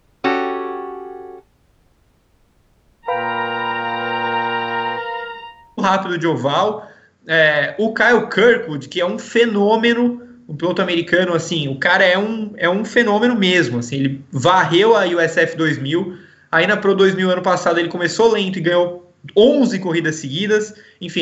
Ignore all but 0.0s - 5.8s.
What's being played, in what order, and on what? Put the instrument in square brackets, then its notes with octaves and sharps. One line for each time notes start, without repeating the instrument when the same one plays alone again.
[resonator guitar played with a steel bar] C#4 F#4 G4 A4
[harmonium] A#2 G5 [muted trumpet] A#4 [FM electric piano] B4 F5 B5 [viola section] A#5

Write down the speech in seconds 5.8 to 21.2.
rápido de oval. É, o Kyle Kirkwood, que é um fenômeno, um piloto americano, assim, o cara é um, é um fenômeno mesmo, assim, ele varreu a USF 2000, aí na Pro 2000 ano passado ele começou lento e ganhou 11 corridas seguidas, enfim,